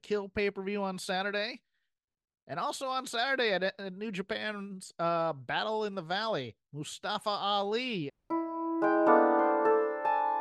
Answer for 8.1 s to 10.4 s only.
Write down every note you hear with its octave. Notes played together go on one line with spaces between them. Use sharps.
E4
G#3 G5
A#3 B3 D4 A4
C5
A4
G#5 A5